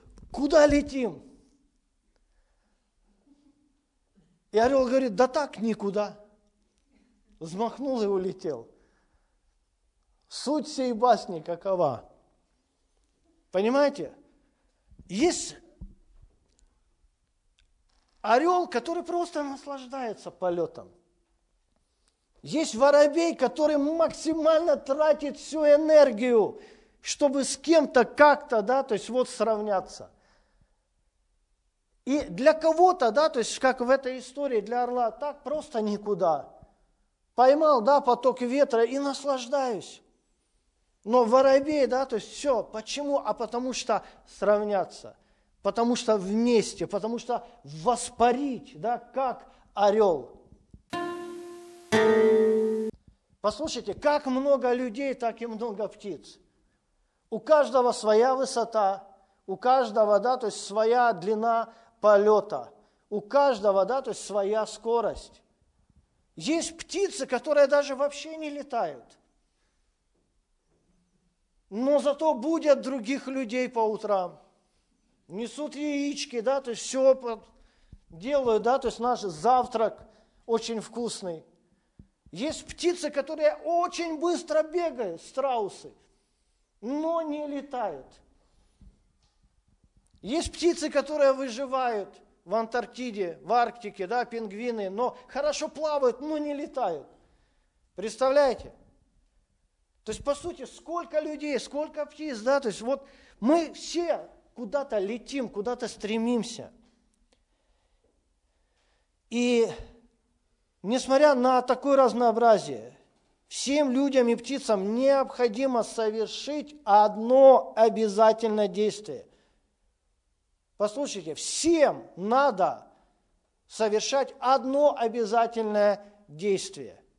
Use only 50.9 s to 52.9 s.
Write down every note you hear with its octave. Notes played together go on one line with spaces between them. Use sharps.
F4
A3 A#3 G4 A#4 D#5